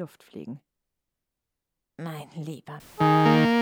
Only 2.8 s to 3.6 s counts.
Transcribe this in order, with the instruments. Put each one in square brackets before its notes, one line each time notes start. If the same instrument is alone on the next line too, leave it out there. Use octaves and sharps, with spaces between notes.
[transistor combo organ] D#3 [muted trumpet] G#4
[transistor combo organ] A#3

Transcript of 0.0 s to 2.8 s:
Luft fliegen. Mein lieber